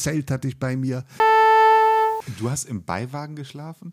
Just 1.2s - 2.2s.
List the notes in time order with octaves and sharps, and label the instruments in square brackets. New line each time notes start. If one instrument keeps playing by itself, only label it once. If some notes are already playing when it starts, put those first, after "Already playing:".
Already playing: [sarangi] A4